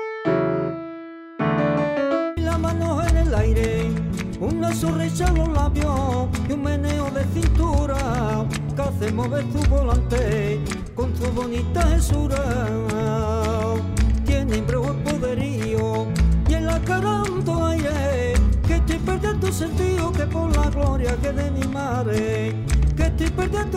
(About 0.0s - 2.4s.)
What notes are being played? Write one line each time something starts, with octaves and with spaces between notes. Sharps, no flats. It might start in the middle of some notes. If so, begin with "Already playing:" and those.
Already playing: A4
E2 C#3 F#3 E4
E2 D3 A3
D4
D4
C#4
E4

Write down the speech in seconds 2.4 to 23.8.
la mano en el aire, una sonrisa en los labios y un meneo de cintura que hace mover tu volante con su bonita hesura. Tiene el poderío y en la cara un aire que estoy perdiendo el sentido que por la gloria que de mi madre que estoy perdiendo